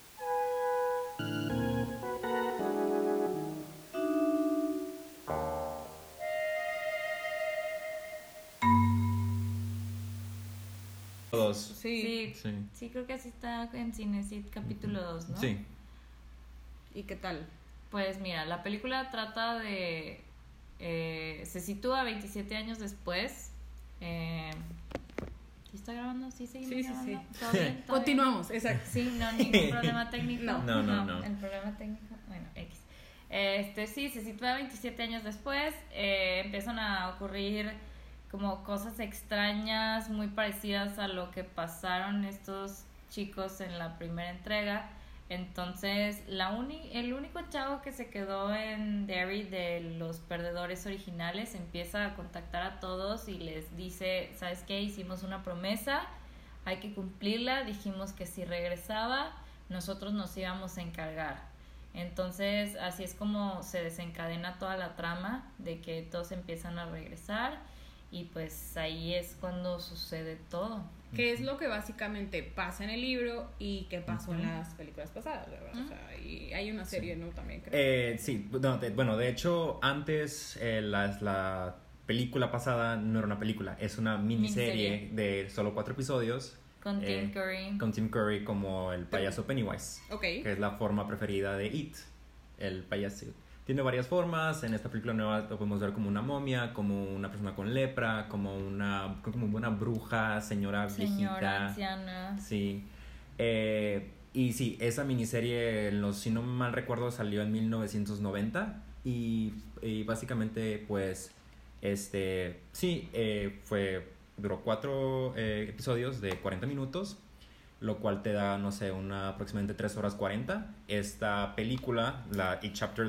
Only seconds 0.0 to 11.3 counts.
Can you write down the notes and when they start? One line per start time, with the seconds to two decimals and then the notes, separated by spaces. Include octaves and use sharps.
0.20 B4 G#5
1.19 A2 D3 E3 F6 F#6
1.50 D2 A#2 A#3 C4 G#5
2.03 F#4 B4
2.23 A#3 F#4 A4 B4 F#5 A#5
2.59 F#3 G#3 D4 E4 F#4 G#4
3.34 D#3
3.94 D4 D#4 F#4 E5
5.28 D#2 D3
6.18 D#5 F5
8.62 G2 A#3 B5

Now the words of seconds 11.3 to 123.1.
dos. Sí. Sí, Sí. sí, creo que así está en Cinecit capítulo 2, ¿no? Sí. ¿Y qué tal? Pues mira, la película trata de... eh, se sitúa 27 años después. Eh, ¿Sí está grabando? ¿Sí seguimos Sí, sí, grabando? sí. ¿Todo bien? ¿Todo bien? Continuamos, exacto. Sí, no, ningún problema técnico. No. No, no, no. El problema técnico, bueno, X. Este, sí, se sitúa 27 años después. eh, empiezan a ocurrir como cosas extrañas, muy parecidas a lo que pasaron estos chicos en la primera entrega. Entonces, la uni el único chavo que se quedó en Derry de los perdedores originales empieza a contactar a todos y les dice, ¿sabes qué? Hicimos una promesa, hay que cumplirla, dijimos que si regresaba, nosotros nos íbamos a encargar. Entonces, así es como se desencadena toda la trama de que todos empiezan a regresar y pues ahí es cuando sucede todo. ¿Qué es lo que básicamente pasa en el libro y qué pasó en las películas pasadas, ¿verdad? O sea, y hay una serie, ¿no? También creo. Eh, sí, no, de- bueno, de hecho, antes eh, la, la película pasada no era una película, es una miniserie, de solo cuatro episodios. Con Tim eh, Curry. Con Tim Curry como el payaso Pennywise. ok. que es la forma preferida de It, el payaso. Tiene varias formas, en esta película nueva lo podemos ver como una momia, como una persona con lepra, como una, como una bruja, señora, Señora viejita. anciana. Sí. Eh, y sí, esa miniserie, los- si no mal recuerdo, salió en 1990 y, y básicamente pues, este, sí, eh, fue, duró cuatro eh, episodios de 40 minutos, lo cual te da, no sé, una aproximadamente 3 horas 40. Esta película, la y Chapter